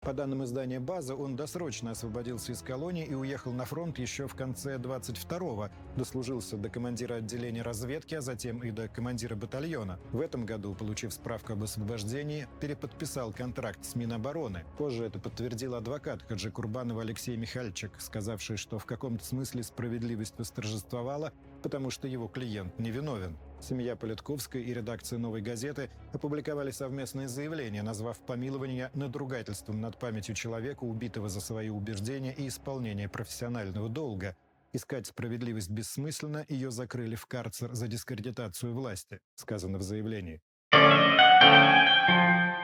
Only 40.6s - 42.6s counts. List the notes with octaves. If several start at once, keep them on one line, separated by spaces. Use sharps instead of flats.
D3 F3 A3 C#4 D5
E5
D#5
F#5
D3 F3 A3 C#4 G5
G5
G#5
G5
F3